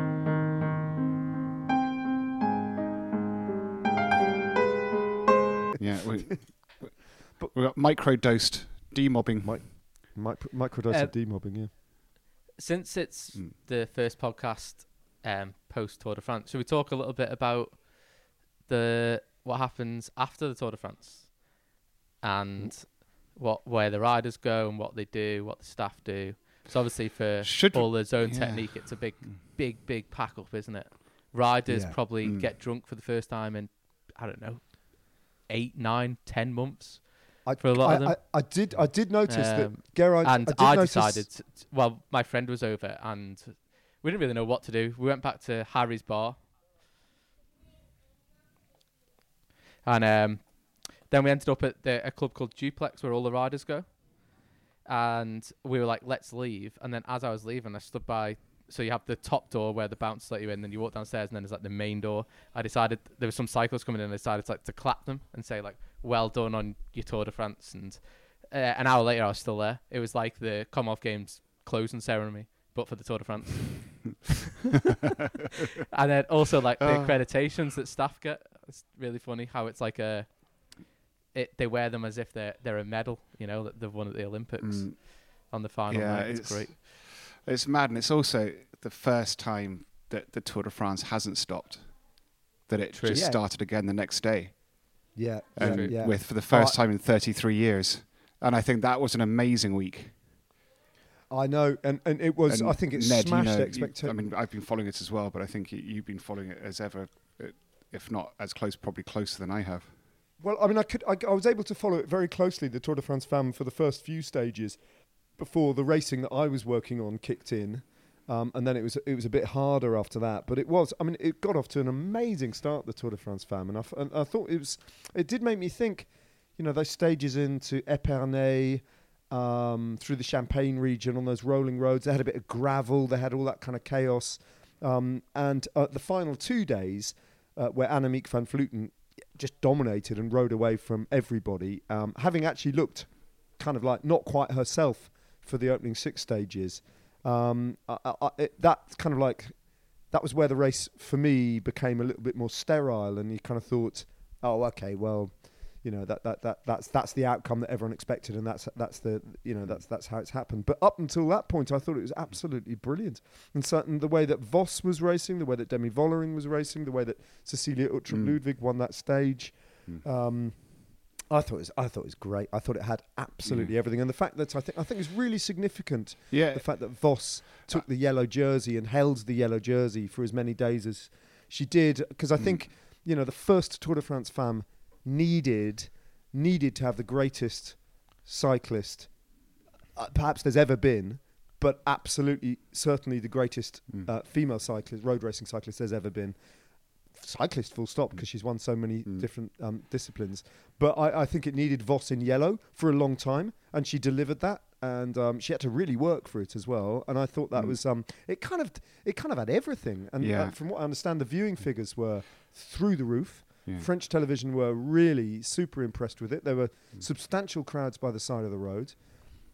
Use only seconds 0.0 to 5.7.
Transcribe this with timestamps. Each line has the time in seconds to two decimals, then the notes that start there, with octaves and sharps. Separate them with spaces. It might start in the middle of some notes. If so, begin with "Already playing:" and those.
Already playing: D#3 C4
0.26 D#3
0.61 D#3
0.97 C4
1.34 C4
1.69 C4 G5
2.05 C4
2.41 G#2 G#5
2.77 D#4
3.13 G#2
3.48 G3
3.85 G#2 G5
3.97 F5
4.11 G5
4.20 G3
4.56 G#3 B4
4.92 G#3
5.28 G#3 C5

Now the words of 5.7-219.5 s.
Yeah. We, But- we got micro-dosed demobbing. Mic- Mic- microdose Uh, demobbing, yeah. Since it's Mm. the first podcast um, post Tour de France, should we talk a little bit about the what happens after the Tour de France and what where the riders go and what they do, what the staff do? So obviously for Should- all the zone yeah. technique, it's a big, big, big pack up, isn't it? Riders Yeah. probably Mm. get drunk for the first time in I don't know eight, nine, ten months. I, for a lot I, of them. I, I did. I did notice Um, that Gerard. and did I, notice- decided, to, well, my friend was over and we didn't really know what to do. We went back to Harry's bar. And um, then we ended up at the, a club called Duplex where all the riders go. And we were like, let's leave. And then as I was leaving, I stood by so you have the top door where the bouncers let you in, then you walk downstairs, and then there's like the main door. I decided there was some cyclists coming in, and I decided to, like to clap them and say like, "Well done on your Tour de France." And uh, an hour later, I was still there. It was like the Commonwealth Games closing ceremony, but for the Tour de France. and then also like the Oh. accreditations that staff get. It's really funny how it's like a. It, they wear them as if they're they're a medal, you know, that they've won at the Olympics Mm. on the final Yeah, night. It's, it's- great. It's mad, and it's also the first time that the Tour de France hasn't stopped. That it True. just Yeah. started again the next day, Yeah, and yeah, yeah. with for the first Oh, time in 33 years. And I think that was an amazing week. I know, and, and it was. And I think it Ned, you smashed know, expectations. I mean, I've been following it as well, but I think you, you've been following it as ever, uh, if not as close, probably closer than I have. Well, I mean, I could. I, I was able to follow it very closely, the Tour de France femme, for the first few stages before the racing that I was working on kicked in, um, and then it was it was a bit harder after that. But it was. I mean, it got off to an amazing start, the Tour de France femme, and I, and I thought it was. It did make me think. You know, those stages into Epernay. Um, through the Champagne region on those rolling roads, they had a bit of gravel. They had all that kind of chaos, um, and uh, the final two days, uh, where Annemiek van Vleuten just dominated and rode away from everybody, um, having actually looked kind of like not quite herself for the opening six stages. Um, I, I, it, that kind of like that was where the race for me became a little bit more sterile, and you kind of thought, oh, okay, well, you know that, that, that that's that's the outcome that everyone expected, and that's that's the you know that's that's how it's happened. But up until that point, I thought it was absolutely brilliant, and certain the way that Vos was racing, the way that Demi Vollering was racing, the way that Cecilie Uttrup Mm. Ludwig won that stage. Mm. Um, I thought it was I thought it was great. I thought it had absolutely everything, and the fact that I think I think it's really significant Yeah, the fact that Vos took the yellow jersey and held the yellow jersey for as many days as she did, because I Mm. think you know the first Tour de France femme needed needed to have the greatest cyclist uh, perhaps there's ever been, but absolutely certainly the greatest Mm. uh, female cyclist, road racing cyclist there's ever been. Cyclist, full stop, because she's won so many Mm. different um, disciplines. But I, I think it needed Vos in yellow for a long time, and she delivered that. And um, she had to really work for it as well. And I thought that Mm. was um, it. Kind of it kind of had everything. And Yeah. uh, from what I understand, the viewing figures were through the roof. Yeah. French television were really super impressed with it. There were Mm. substantial crowds by the side of the road,